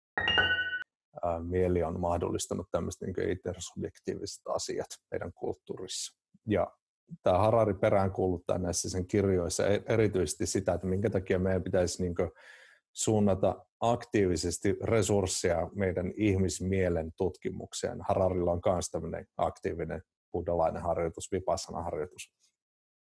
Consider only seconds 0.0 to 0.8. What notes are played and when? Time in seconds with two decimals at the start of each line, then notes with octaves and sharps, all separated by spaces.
0.18 A#6
0.28 F7
0.38 F#6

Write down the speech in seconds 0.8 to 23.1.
ää, mieli on mahdollistanut tämmöiset niin intersubjektiiviset asiat meidän kulttuurissa. Ja tämä Harari perään kuuluttaa näissä sen kirjoissa e-, erityisesti sitä, että minkä takia meidän pitäisi niin suunnata aktiivisesti resursseja meidän ihmismielen tutkimukseen. Hararilla on myös tämmöinen aktiivinen buddhalainen harjoitus, vipassana harjoitus.